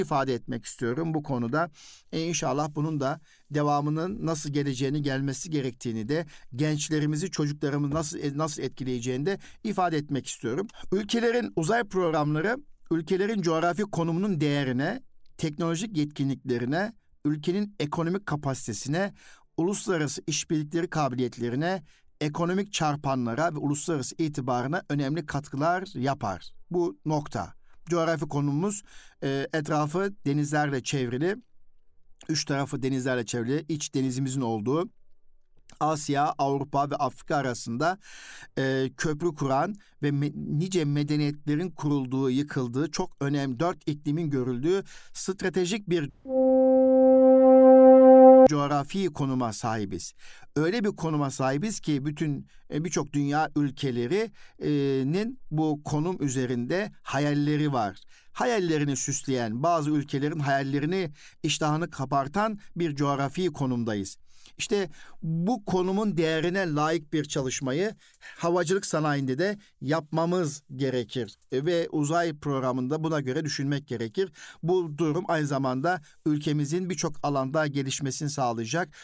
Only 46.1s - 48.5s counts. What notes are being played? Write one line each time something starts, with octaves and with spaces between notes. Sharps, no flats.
C4